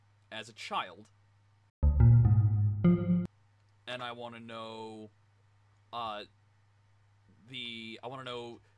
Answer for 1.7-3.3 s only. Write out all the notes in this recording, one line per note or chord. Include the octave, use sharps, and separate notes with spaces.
D2
A#2
G#2
F3